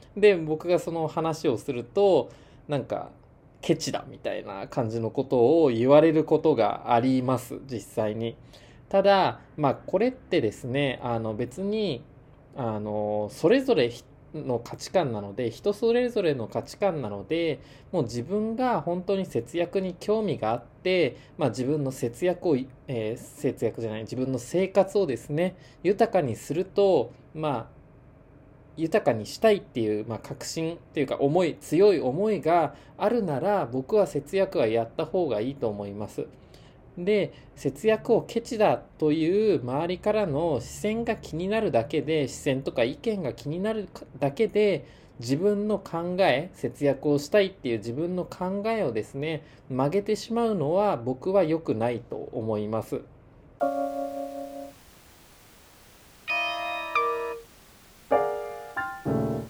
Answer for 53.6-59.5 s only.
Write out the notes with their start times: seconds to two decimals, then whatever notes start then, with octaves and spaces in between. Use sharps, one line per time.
53.61 C#4 C#5 D5 F5
56.30 E4 D5 D#5 F5 A#5
56.95 A#4 D6
58.11 G#4 A#4 D5 F5 F#5
58.76 G5 C6 F6 A6
59.05 D#2 A#2 C#3 A3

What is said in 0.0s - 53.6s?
で、僕がその話をすると、なんか、ケチだみたいな感じのことを言われることがあります、実際に。ただ、まあ、これってですね、あの別に、あの、それぞれの価値観なので、人それぞれの価値観なので、もう自分が本当に節約に興味があって、まあ自分の節約を、えー節約じゃない、自分の生活をですね、豊かにすると、まあ、豊かにしたいっていう、まあ、確信っていうか思い、強い思いがあるなら、僕は節約はやった方がいいと思います。で、節約をケチだという周りからの視線が気になるだけで、視線とか意見が気になるだけで、自分の考え、節約をしたいっていう自分の考えをですね、曲げてしまうのは僕は良くないと思います。